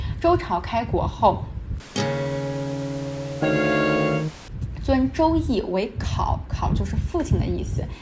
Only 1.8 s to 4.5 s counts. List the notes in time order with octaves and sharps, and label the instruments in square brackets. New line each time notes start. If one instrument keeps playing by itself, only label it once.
[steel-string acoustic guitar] D#2 C#3 C#4
[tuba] D2 [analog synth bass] D#3 [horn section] C#5 F5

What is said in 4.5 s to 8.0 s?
尊周易为考，考就是父亲的意思，